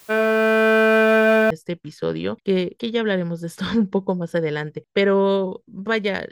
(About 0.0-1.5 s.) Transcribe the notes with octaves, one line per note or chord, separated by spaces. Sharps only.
A3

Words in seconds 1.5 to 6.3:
este episodio, que, que ya hablaremos de esto un poco más adelante. Pero vaya,